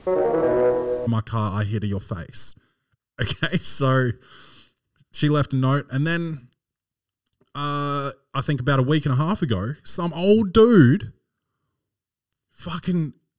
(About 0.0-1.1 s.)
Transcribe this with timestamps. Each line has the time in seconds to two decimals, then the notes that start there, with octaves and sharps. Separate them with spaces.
0.07 F#3
0.15 D#3
0.24 A#3
0.33 E3
0.42 B2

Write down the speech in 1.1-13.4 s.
my car, I hit your face. Okay, so she left a note, and then uh, I think about a week and a half ago, some old dude fucking